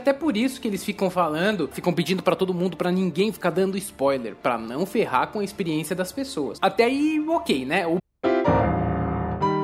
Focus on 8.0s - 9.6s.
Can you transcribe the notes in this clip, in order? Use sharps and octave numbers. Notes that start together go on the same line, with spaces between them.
C4 E4 F4 G4
D1 B1 C4 A#4 D5 A#5
D#1 A1 F5
D#3 G3 B5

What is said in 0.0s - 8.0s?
até por isso que eles ficam falando, ficam pedindo pra todo mundo, pra ninguém ficar dando spoiler, pra não ferrar com a experiência das pessoas. Até aí, ok, né? O